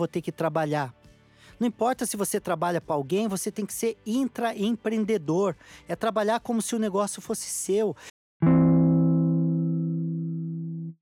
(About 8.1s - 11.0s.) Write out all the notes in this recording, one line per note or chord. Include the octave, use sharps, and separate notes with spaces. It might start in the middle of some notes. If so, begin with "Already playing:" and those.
E3 C4